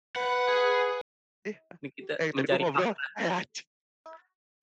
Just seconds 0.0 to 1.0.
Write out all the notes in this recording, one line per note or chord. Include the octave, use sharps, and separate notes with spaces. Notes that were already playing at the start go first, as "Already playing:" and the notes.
B4 F#5
G#4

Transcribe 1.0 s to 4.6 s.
Eh, Ini kita Eh mencari ngobrol. Eh.